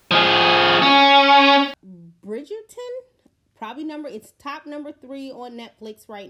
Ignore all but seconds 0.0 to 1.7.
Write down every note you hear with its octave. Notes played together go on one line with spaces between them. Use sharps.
F3 G#4
C#4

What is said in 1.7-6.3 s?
Bridgerton. Probably number it's top number 3 on Netflix right